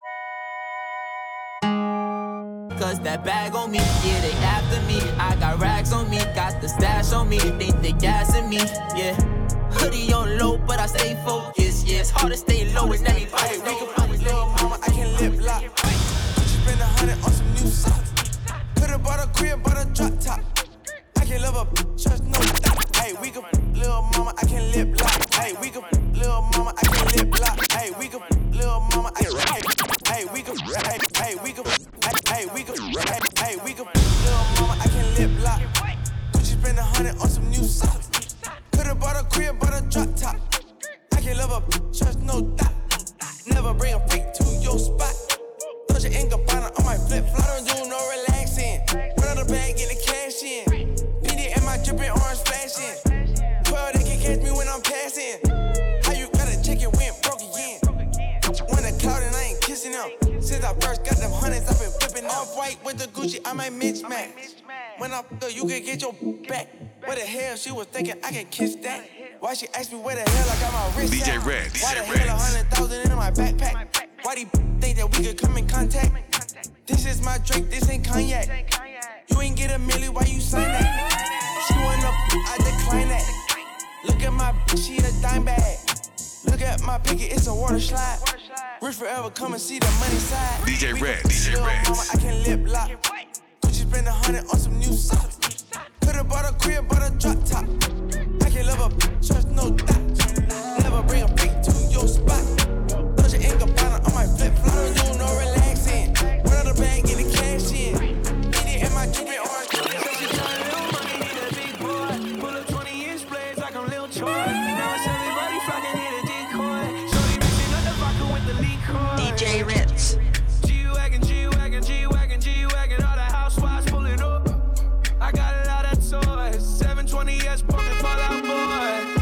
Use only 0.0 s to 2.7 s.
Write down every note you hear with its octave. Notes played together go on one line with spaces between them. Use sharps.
D#5 F#5 B5
G#3 G5 D6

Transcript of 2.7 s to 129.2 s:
Cause that bag on me. Yeah, they after me. I got racks on me. Got the stash on me. Think they gassing me. Yeah. Hoodie on low, but I stay focused. Yeah, it's hard to stay low and everybody we can put little mama, I can lip lock. Spend a hundred on some new socks. Could've bought a crib, bought a drop top. Can love a trust no. Hey, we can little mama, I can lip lock. Hey, we can little mama, I can lip lock. Hey, we can little mama, I hey, hey, we can hey, hey, we can hey, we can hey, we can little mama, I can lip lock. Gucci spend a hundred on some new socks. Could've bought a crib, bought a drop top. I can love a trust no doubt. Never bring a freak to your spot. Touch your Gabbana on my flip flop. I don't do no relaxing. Run out the bag, get the cash in. PD dripping orange flashing. 12, they can catch me when I'm passing. How you got a chicken went broke again? When the cloud and I ain't kissing them. Since I first got them hundreds, I've been flipping off white with the Gucci. I might mismatch. When I f her, you can get your back. What the hell she was thinking I can kiss that? Why she asked me where the hell I got my wrist DJ at? Red, Why the hell a hundred thousand in my backpack? Why they think that we could come in contact? This is my drink, this ain't cognac. You ain't get a milli, why you sign that? She went up, I decline that. Look at my bitch, she a dime bag. Look at my picket, it's a water slide. Rich forever, come and see the money side. DJ Red, DJ little Ritz. Mama, I can lip lock. Gucci spend a hundred on some new socks. Could've bought a crib, bought a drop top. I can love a bitch, trust no doubt. Never bring a freak to your spot. Touch your ink Gabbana on my flip flop. I don't liquor. DJ Ritz. G-Wagon, G-Wagon, G-Wagon, G-Wagon. All the housewives pulling up. I got a lot of toys. 720S pumping fall out, boy.